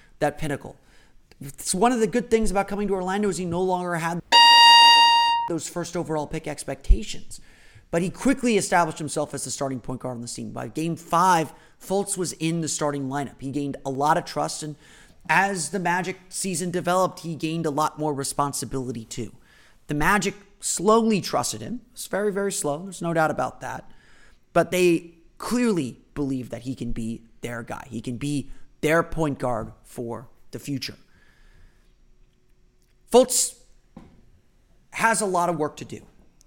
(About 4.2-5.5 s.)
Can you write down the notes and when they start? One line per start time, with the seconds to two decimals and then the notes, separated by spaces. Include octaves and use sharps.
4.32 A#5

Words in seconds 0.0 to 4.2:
that pinnacle. It's one of the good things about coming to Orlando is he no longer had